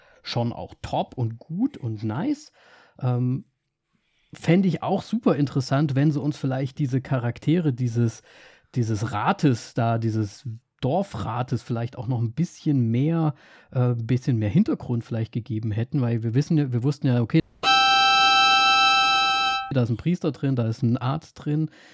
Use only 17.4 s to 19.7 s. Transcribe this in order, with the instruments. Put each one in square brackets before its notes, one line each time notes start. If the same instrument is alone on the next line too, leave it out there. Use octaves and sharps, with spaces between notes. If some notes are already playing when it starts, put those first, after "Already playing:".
[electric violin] G5 E6